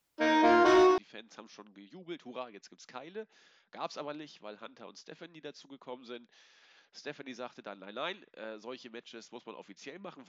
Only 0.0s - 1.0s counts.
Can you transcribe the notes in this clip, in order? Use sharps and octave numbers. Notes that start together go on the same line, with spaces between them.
A#3 D#4
A#3 F4
D#4 F#4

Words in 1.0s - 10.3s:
die Fans haben schon gejubelt, hurra, jetzt gibt's Keile. Gab's aber nicht, weil Hunter und Stephanie dazugekommen sind. Stephanie sagte dann, nein, nein, äh, solche Matches muss man offiziell machen.